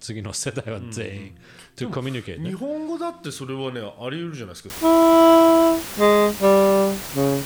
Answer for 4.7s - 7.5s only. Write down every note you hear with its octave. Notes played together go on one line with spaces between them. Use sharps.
E4
G#3
G3
C#3